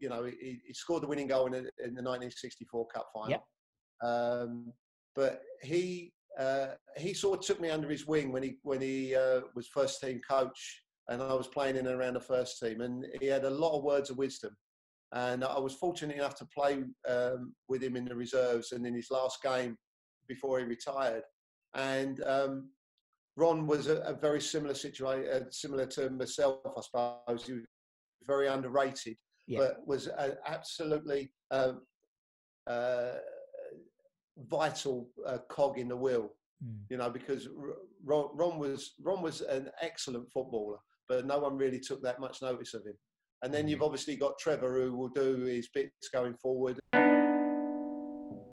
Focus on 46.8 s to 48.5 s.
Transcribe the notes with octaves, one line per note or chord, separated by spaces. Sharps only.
B3 D4 D#4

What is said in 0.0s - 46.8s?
You know, he, he scored the winning goal in, the- in the 1964 Cup final. Yep. Um, but he uh, he sort of took me under his wing when he when he uh, was first team coach, and I was playing in and around the first team, and he had a lot of words of wisdom. And I was fortunate enough to play um, with him in the reserves and in his last game before he retired. And um, Ron was a, a very similar situation, uh, similar to myself, I suppose. He was very underrated, Yeah. but was an absolutely um, uh, vital uh, cog in the wheel. Mm. You know, because Ron, Ron was Ron was an excellent footballer, but no one really took that much notice of him. And then you've obviously got Trevor, who will do his bits going forward.